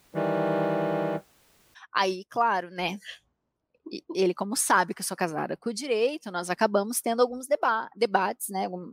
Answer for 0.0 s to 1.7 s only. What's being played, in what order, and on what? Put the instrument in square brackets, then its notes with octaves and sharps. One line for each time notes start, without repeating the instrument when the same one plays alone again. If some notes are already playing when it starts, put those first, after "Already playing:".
[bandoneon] D#3 E3 G3